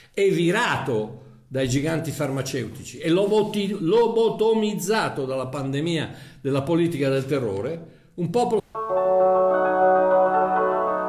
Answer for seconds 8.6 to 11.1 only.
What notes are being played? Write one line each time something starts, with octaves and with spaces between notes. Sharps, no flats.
A3
F#3
A5
F#3
F#3
A3
D#4 F#5
D#4 G#5
F#3
D#4
F#3 B4
F#3
A4
F#3
A3 B4
A3
D#4